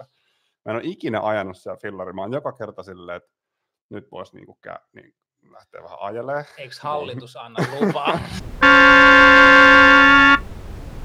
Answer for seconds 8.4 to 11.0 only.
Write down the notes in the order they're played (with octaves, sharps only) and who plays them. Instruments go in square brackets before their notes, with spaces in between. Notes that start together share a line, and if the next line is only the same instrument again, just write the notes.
[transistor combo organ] C#4 A5 F6 [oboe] C5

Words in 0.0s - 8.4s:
Ja mä en ole ikinä ajanut siellä fillari. Mä oon joka kerta silleen, että nyt voisi niin kuin, käy, niin lähteä vähän ajelee. Eikö hallitus anna lupaa?